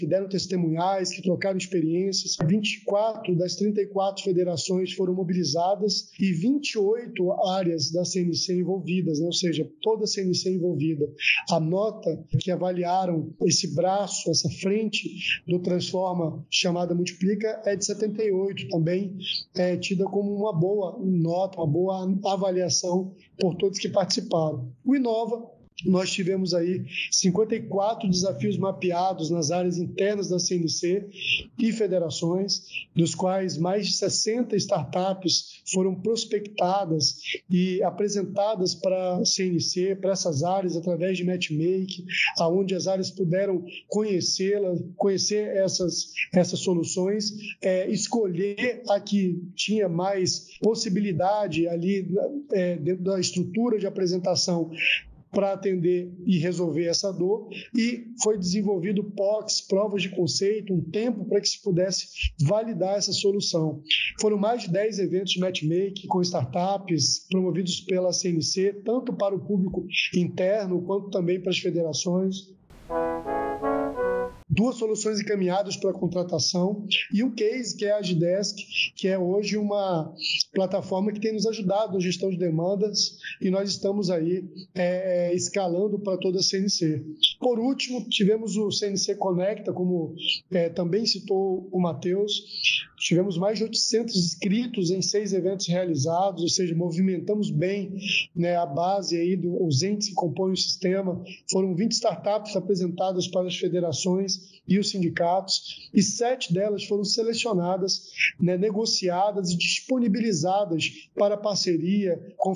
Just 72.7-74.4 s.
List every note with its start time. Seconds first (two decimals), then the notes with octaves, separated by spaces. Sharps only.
72.89 E3 B3 E4 B4
73.24 C#3 E3 A3 C#4 G#4
73.59 D3 A3 C#4
73.94 F#3 B3 F#4 B4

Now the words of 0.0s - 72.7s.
que deram testemunhais, que trocaram experiências. 24 das 34 federações foram mobilizadas e 28 áreas da CNC envolvidas, né? ou seja, toda a CNC envolvida. A nota que avaliaram esse braço, essa frente do Transforma chamada Multiplica é de 78 também é tida como uma boa nota, uma boa avaliação por todos que participaram. O Inova nós tivemos aí 54 desafios mapeados nas áreas internas da CNC e federações, dos quais mais de 60 startups foram prospectadas e apresentadas para a CNC, para essas áreas, através de matchmaking, aonde as áreas puderam conhecê-las, conhecer essas, essas soluções, é, escolher a que tinha mais possibilidade ali é, dentro da estrutura de apresentação para atender e resolver essa dor. E foi desenvolvido POCs, provas de conceito, um tempo para que se pudesse validar essa solução. Foram mais de 10 eventos de matchmaking com startups promovidos pela CNC, tanto para o público interno quanto também para as federações